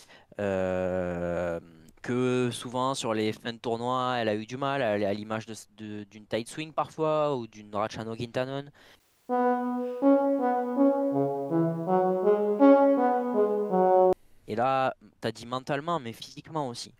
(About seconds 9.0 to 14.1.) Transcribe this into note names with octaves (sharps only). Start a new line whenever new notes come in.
B3
C#4
B3
C#4
C#3
E3
F#3
G#3
C#4
B3
G#3
F#3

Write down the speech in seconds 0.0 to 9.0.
Euh, que souvent sur les fins de tournoi, elle a eu du mal, à, l'image d'une tight swing parfois ou d'une Rachano Gintanon.